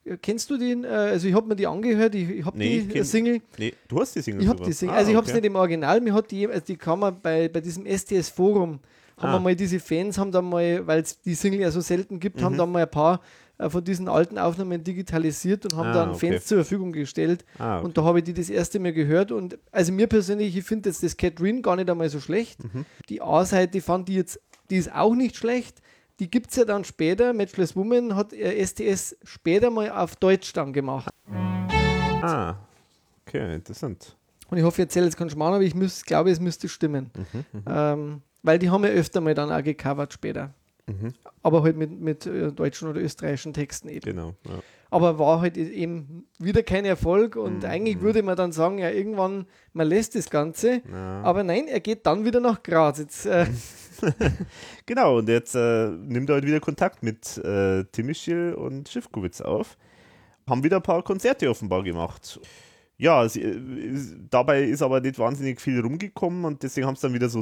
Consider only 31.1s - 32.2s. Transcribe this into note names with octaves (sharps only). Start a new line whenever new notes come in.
G#2 F#3
D2 C#3 F#3 A4